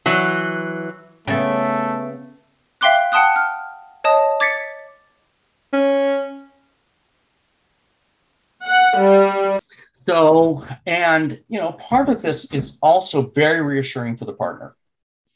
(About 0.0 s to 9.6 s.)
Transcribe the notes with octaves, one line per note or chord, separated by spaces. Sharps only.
E3 F#3
C#3 A3 B3 A4 E5 G5
E5 F5 G5 C6 D6 F#6
F#5 G5 A5 C6 D#6 F#6
F6
C#5 D#5 A5 D#6
D6 G#6 A6 B6 C#7
C#4
F#5
G3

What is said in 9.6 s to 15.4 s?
So, and you know, part of this is also very reassuring for the partner